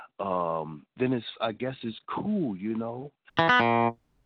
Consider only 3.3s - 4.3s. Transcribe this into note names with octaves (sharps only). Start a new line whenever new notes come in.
E3
B3
A#2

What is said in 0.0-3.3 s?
um, then it's I guess it's cool, you know.